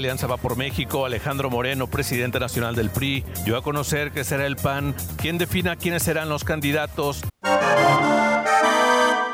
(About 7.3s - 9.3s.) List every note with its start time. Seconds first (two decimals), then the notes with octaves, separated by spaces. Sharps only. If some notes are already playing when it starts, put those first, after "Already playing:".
7.44 G2 G3 C5 A#5 C#6 F6
7.60 C#3 F3 A#3 D5 G#5
7.76 D2 A2 C#3 F5 C6
8.01 D2 D4 F5
8.45 A4 D#5 G5
8.63 A3 B3 D#4 B5 D6 G6